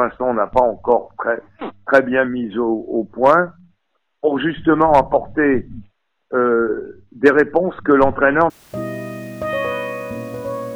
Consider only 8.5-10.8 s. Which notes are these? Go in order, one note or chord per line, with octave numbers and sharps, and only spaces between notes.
B2 G3 B3 E4 D#5
D#5
C#5
B4
A#2 A#3 C#4 E4
B4
C#5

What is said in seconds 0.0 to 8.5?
l'instant on n'a pas encore très, très bien mis au, au point pour justement apporter euh, des réponses que l'entraîneur